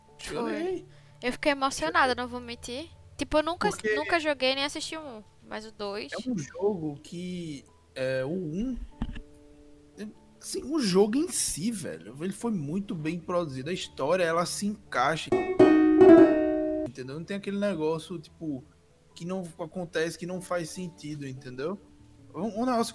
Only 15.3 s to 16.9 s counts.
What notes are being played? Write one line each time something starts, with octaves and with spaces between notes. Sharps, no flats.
F#4
D#4 F#4
F#4
E4
D#4 F#4